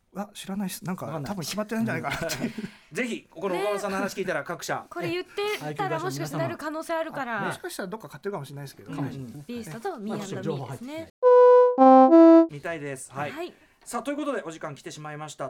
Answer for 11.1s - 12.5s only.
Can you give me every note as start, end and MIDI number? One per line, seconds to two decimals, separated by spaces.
11.24 11.72 71
11.78 12.05 60
12.10 12.40 64